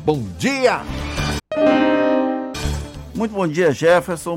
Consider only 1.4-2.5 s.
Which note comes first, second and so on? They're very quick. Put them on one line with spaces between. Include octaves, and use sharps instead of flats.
D#5 D4 G4 C4 D#4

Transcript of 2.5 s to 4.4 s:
Muito bom dia, Jefferson.